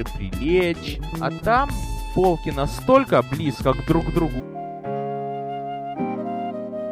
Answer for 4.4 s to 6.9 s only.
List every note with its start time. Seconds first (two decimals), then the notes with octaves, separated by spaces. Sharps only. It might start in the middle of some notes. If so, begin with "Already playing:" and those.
Already playing: D#3 G3 C#4 F4
4.54 F5
4.83 C#3 G#3 C#4 F5
5.96 A#2 G3 C4 D#4 G5
6.17 D#5
6.24 F5
6.53 D#5
6.72 D#5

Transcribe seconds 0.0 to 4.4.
прилечь. А там полки настолько близко друг к другу